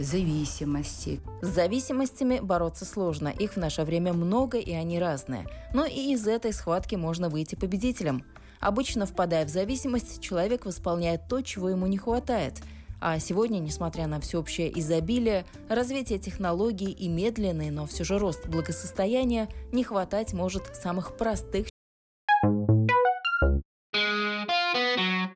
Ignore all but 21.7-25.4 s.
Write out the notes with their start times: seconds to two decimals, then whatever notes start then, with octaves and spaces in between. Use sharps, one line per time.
22.29 G#5
22.43 G#2
22.69 A2
22.89 B4
23.05 F#5
23.25 F6
23.42 C#2
23.94 G#3
24.49 F4
24.74 B3
24.97 F#3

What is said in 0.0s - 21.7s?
зависимости. С зависимостями бороться сложно. Их в наше время много, и они разные. Но и из этой схватки можно выйти победителем. Обычно, впадая в зависимость, человек восполняет то, чего ему не хватает– а сегодня, несмотря на всеобщее изобилие, развитие технологий и медленный, но все же рост благосостояния, не хватать может самых простых